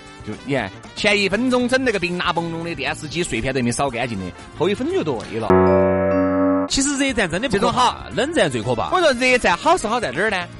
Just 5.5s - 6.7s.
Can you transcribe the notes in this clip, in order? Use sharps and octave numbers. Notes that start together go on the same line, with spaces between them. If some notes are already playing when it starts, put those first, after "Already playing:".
Already playing: F#2 F#3 B4
D5
C#4